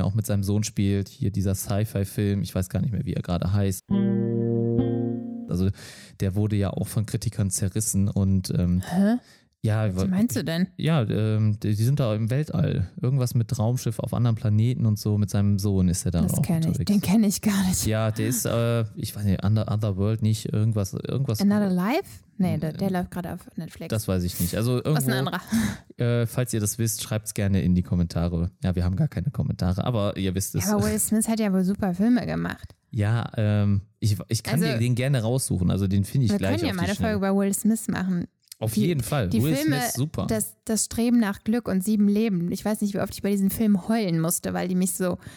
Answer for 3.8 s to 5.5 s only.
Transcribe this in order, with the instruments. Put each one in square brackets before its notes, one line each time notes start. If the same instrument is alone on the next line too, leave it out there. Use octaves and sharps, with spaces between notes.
[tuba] A#2 [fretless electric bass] G3
[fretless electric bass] A#3 C4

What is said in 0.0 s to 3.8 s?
auch mit seinem Sohn spielt, hier dieser Sci-Fi-Film, ich weiß gar nicht mehr, wie er gerade heißt.